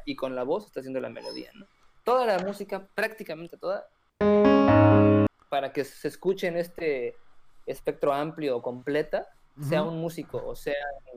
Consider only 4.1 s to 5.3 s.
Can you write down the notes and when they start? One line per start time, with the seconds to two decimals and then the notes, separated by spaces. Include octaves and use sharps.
4.21 G#3
4.45 C#4
4.68 G#2
4.92 G#3